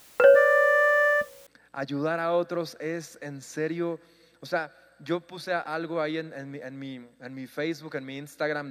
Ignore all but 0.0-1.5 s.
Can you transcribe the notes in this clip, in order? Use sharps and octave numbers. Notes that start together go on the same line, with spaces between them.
B4 C#5
D5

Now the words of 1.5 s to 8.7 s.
ayudar a otros es en serio, o sea, yo puse algo ahí en, mi, Facebook, en mi Instagram